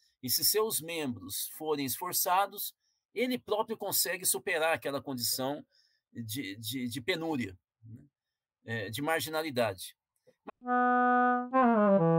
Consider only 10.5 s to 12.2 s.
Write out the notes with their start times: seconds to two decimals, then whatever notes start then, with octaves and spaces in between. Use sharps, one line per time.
10.64 B3
11.54 C4
11.65 A#3
11.77 G#3
11.88 G3
11.99 E3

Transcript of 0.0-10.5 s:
e se seus membros forem esforçados, ele próprio consegue superar aquela condição de, de, de penúria, né? é, de marginalidade.